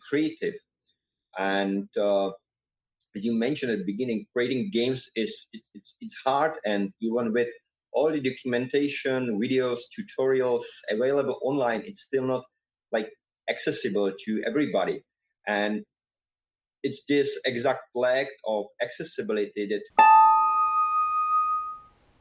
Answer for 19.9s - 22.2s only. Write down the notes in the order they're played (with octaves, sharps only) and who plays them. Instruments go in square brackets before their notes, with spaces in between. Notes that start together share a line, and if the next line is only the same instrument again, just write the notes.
[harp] A5 [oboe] D#6